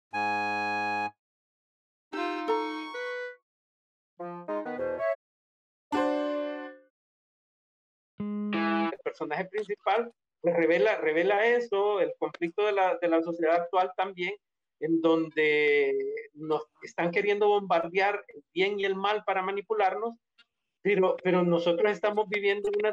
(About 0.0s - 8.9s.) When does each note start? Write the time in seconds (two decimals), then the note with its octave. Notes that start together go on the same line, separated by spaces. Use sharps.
0.13 G#2 G#5
2.13 D#4 F4 G4 E6
2.48 A4 A#5 C#6
2.94 B4
4.19 F3
4.48 G#3 D#4 F4
4.65 D#3 B3 B4
4.78 E2 B2 C5
4.99 C#5 E5
5.92 D4 F#4 C5 D5
8.20 G#3
8.54 E3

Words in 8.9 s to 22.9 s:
personaje principal pues revela, revela eso, el conflicto de la, de la sociedad actual también, en donde nos están queriendo bombardear el bien y el mal para manipularnos pero, pero nosotros estamos viviendo una